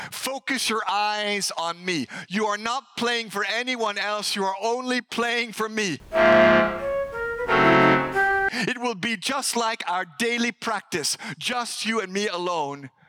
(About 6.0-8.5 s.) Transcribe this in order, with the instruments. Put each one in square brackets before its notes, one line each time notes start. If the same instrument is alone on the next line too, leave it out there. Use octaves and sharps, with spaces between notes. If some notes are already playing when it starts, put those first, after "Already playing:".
[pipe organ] G#2 F3 A#3 [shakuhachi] E5
[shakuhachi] C#5
A#4
B4
[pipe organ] C#3 F#3 A3 C4 [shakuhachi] A#4
[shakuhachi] D#4
E4
D#4
G4